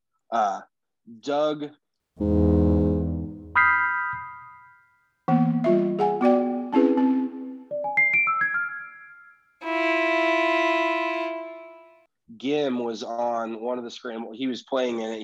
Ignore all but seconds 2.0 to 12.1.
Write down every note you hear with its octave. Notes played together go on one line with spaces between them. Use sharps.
E2 G#2
B5 D#6 F6 G6 B6 C7
E3 A#3 B3
G3 F4 E5
G#4 F#5 G#5
B3 F#4 D5 G5
C4 C#4 E4 G#4 B4
C4
D5
G#5
C7
D7
E6
G#6
F6
E4 F4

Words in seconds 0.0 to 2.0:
uh, Doug